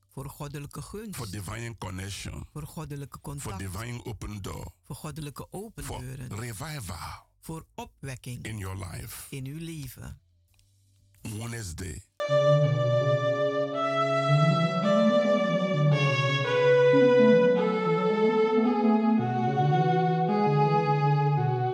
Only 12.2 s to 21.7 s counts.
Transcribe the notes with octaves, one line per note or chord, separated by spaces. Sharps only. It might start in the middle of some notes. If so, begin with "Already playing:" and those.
Already playing: D5
C#3
C#3
D3
B2 D5
B2
C#3
C#3
E5
D3
E3
F#3
E3
F#3
G#3 D5
A3
B3
G#3
F#3
E3
F#3
D3
C#3 C#5
B2
C#3
C#3 B4
C#4
B3
B3
A3
E3
F#3
A4
E3
F#3
G#3
A3
B3
B3
A3
B3 G#4
A3
A3
B2 F#4
B2
C#3
D3
E3
G#3 G#4
D3
E3
D3
D3
D3
B2 F#4